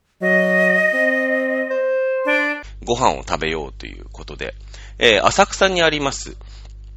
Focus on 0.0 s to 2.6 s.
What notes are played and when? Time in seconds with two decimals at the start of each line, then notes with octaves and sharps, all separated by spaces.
0.22 F#3 D#5
0.93 C4
1.70 C5
2.25 D4